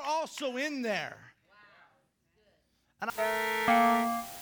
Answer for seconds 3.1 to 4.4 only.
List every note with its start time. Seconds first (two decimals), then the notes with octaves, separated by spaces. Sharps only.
3.18 A3 A#4 E5
3.68 A#3 F5 G5 C#7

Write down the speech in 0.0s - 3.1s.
also in there. And